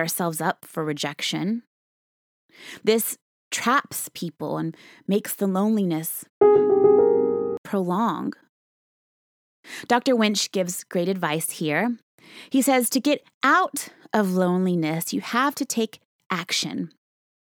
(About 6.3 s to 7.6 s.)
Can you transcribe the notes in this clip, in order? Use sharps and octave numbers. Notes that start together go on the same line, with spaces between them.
G#4
G#4
G4
G#4
A#4